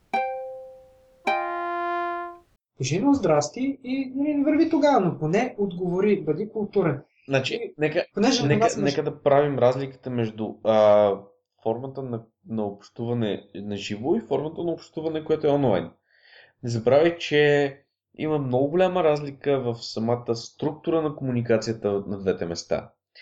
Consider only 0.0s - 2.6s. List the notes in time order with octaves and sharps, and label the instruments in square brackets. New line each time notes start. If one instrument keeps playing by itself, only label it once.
[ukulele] C5 G5
[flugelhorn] F4 [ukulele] D#5 G5 G#5